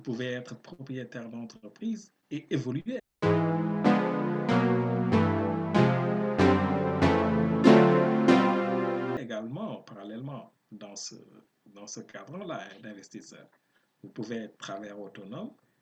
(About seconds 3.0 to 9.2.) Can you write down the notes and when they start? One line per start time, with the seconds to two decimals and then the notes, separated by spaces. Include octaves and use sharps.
3.22 G#2 E3 G#3
3.84 D3 F3 G#3 B3
4.49 B2 F#3 A#3
5.12 G2 E3 A3
5.75 C3 F3 G#3
6.39 F#2 D3 G3 C4
7.02 F2 C#3 E3 A3
7.64 D3 F#3 A3 C4 F4
8.28 B2 G3 C4 F4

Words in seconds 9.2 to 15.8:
également parallèlement dans ce, dans ce cadre-là d'investisseur. Vous pouvez être travailleur autonome